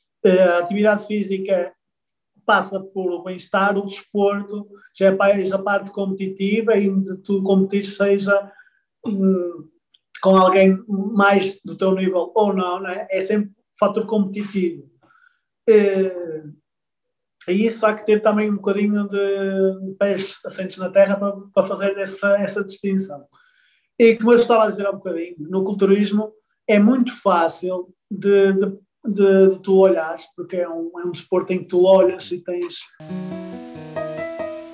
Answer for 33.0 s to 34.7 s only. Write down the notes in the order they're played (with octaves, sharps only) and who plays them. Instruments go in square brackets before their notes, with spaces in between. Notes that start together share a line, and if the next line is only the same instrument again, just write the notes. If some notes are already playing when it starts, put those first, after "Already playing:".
Already playing: [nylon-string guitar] D#3
F#3
E4
B3
D#3
[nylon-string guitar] E4 [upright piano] D#5
[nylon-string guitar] E4 [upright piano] E5
[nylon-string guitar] E4 [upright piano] D#5